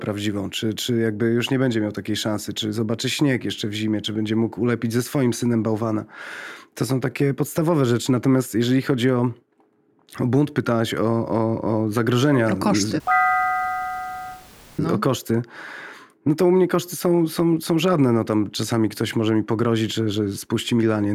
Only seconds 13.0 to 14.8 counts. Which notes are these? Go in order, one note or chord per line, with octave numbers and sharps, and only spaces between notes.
F#5 D#6 F6 G6 B6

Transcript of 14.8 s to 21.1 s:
No. O koszty. No to u mnie koszty są, są, są żadne. No tam czasami ktoś może mi pogrozić, że, że spuści mi lanie.